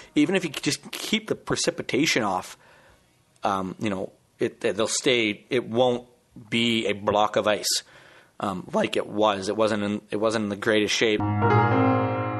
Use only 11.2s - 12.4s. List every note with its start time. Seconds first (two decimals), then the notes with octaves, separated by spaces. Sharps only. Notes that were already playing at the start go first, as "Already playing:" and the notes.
Already playing: G#2
11.41 A#2 A#4
11.50 G#4
11.58 A#4
11.71 C4